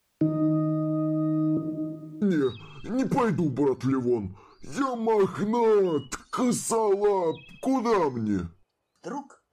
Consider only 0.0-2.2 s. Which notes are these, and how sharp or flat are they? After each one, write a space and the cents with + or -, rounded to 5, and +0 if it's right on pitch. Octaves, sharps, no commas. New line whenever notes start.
D#3 +0 D#4 +0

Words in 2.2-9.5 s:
не, не пойду, брат Левон. Я мохнат, косолап, куда мне? Вдруг,